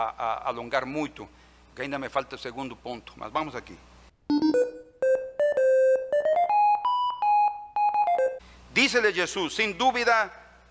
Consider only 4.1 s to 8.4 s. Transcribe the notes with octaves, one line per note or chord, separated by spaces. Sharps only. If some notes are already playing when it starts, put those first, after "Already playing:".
D4
D#4
B4
C5
D5
C5
D5
D#5
F5
G#5
B5
G#5
G#5
G#5
F5
C5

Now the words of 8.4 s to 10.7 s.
Diz-lhe Jesus: sem dúvida,